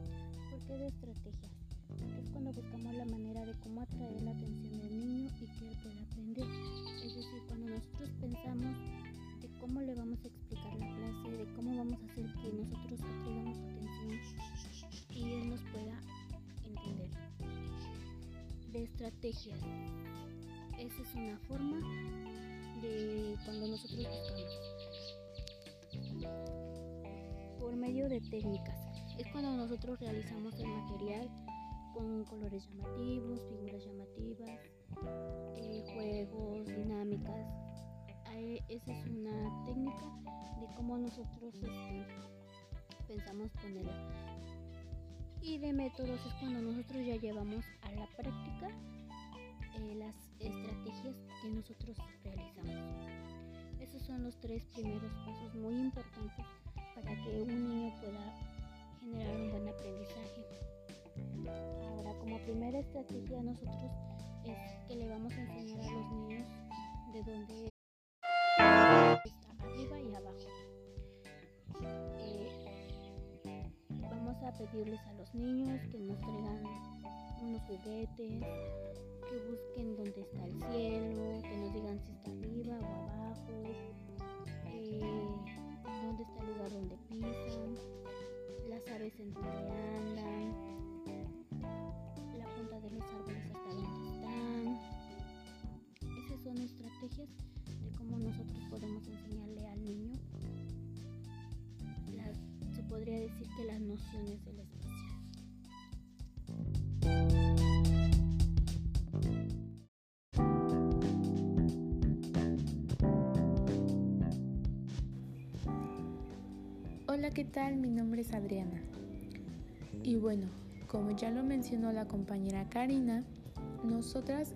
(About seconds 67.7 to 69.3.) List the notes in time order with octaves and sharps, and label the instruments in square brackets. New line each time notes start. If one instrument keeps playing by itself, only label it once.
[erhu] F5
[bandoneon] F2 G#3 [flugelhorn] E4 [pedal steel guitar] A4 B4 C#5
[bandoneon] A#2 D#3